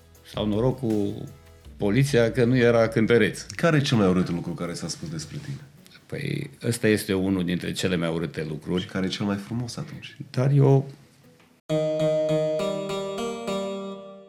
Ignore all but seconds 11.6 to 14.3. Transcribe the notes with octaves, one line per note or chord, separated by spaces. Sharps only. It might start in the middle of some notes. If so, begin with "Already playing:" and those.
D#3
D#3
D#3
G3
G3
A#3
G3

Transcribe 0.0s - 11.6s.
sau noroc cu poliția, că nu era cântăreț. Care e cel mai urât lucru care s-a spus despre tine? Păi ăsta este unul dintre cele mai urâte lucruri. Și care e cel mai frumos atunci? Dar eu